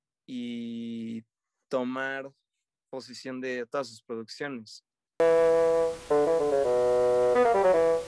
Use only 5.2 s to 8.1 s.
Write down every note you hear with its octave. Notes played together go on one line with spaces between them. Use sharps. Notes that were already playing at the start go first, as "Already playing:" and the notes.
Already playing: E3
D3
E3
D3
C#3
B2
B3
A#3
G3
F#3
E3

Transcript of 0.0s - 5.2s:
y tomar posesión de todas sus producciones.